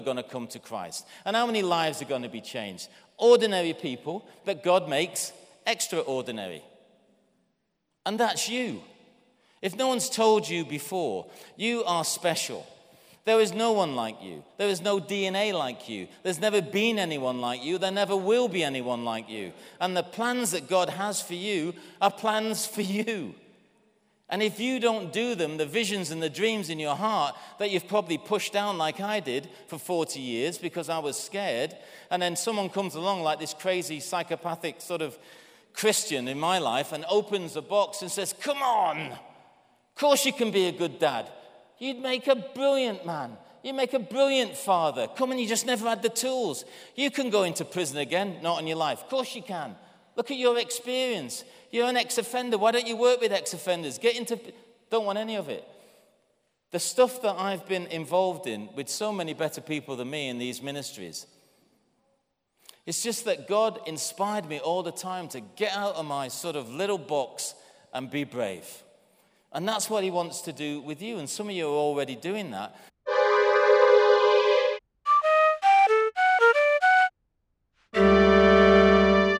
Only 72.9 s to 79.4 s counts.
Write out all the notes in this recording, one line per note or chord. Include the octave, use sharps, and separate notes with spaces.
G#4 B4 C5 D5
D6
D#5
G5
A4
F#5
A#4
D5
F#5
C#2 G3 A3 G4 D5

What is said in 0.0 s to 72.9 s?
going to come to Christ, and how many lives are going to be changed. Ordinary people that God makes extraordinary. And that's you. If no one's told you before, you are special. There is no one like you. There is no DNA like you. There's never been anyone like you. There never will be anyone like you. And the plans that God has for you are plans for you. And if you don't do them, the visions and the dreams in your heart that you've probably pushed down like I did for 40 years because I was scared, and then someone comes along like this crazy psychopathic sort of Christian in my life and opens a box and says, Come on, of course, you can be a good dad. You'd make a brilliant man. You make a brilliant father. Come on, you just never had the tools. You can go into prison again, not in your life. Of course, you can. Look at your experience. You're an ex offender. Why don't you work with ex offenders? Get into. Don't want any of it. The stuff that I've been involved in with so many better people than me in these ministries. It's just that God inspired me all the time to get out of my sort of little box and be brave. And that's what he wants to do with you. And some of you are already doing that.